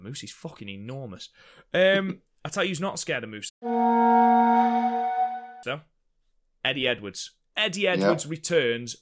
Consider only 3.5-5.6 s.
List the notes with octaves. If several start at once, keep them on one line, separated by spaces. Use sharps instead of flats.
A#3 F#5